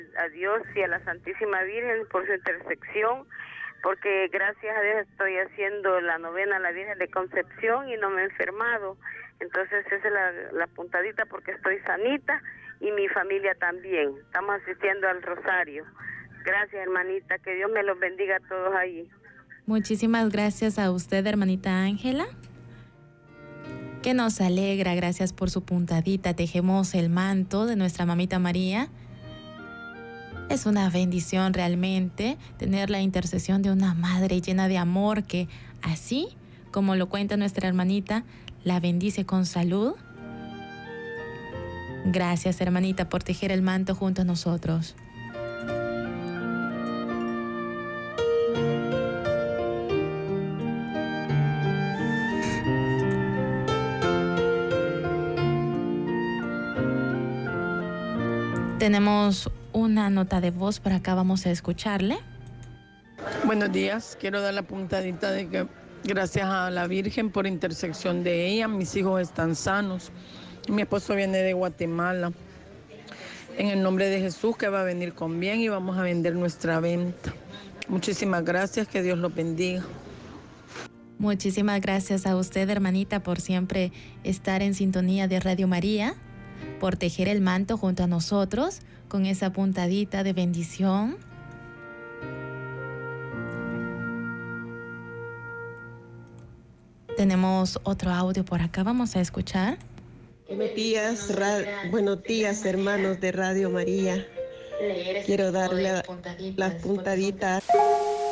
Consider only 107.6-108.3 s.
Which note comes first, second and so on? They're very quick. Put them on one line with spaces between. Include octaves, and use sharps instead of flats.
F5 G#4 G#5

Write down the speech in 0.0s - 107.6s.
a, Dios y a la Santísima Virgen por su intersección, porque gracias a Dios estoy haciendo la novena a la Virgen de Concepción y no me he enfermado. Entonces esa es la, la puntadita porque estoy sanita y mi familia también. Estamos asistiendo al rosario. Gracias, hermanita. Que Dios me los bendiga a todos ahí. Muchísimas gracias a usted, hermanita Ángela que nos alegra. Gracias por su puntadita. Tejemos el manto de nuestra mamita María. Es una bendición realmente tener la intercesión de una madre llena de amor que así, como lo cuenta nuestra hermanita, la bendice con salud. Gracias hermanita por tejer el manto junto a nosotros. Tenemos una nota de voz por acá, vamos a escucharle. Buenos días, quiero dar la puntadita de que gracias a la Virgen por intersección de ella, mis hijos están sanos. Mi esposo viene de Guatemala. En el nombre de Jesús que va a venir con bien y vamos a vender nuestra venta. Muchísimas gracias, que Dios los bendiga. Muchísimas gracias a usted, hermanita, por siempre estar en sintonía de Radio María por tejer el manto junto a nosotros con esa puntadita de bendición. Tenemos otro audio por acá, vamos a escuchar. Buenos días, hermanos de Radio María. Quiero darle las puntaditas